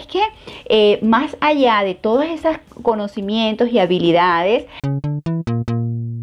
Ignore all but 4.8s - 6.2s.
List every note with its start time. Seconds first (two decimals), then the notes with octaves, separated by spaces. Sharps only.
4.84 C#3
5.04 D3
5.26 E3
5.47 A#2
5.68 A#2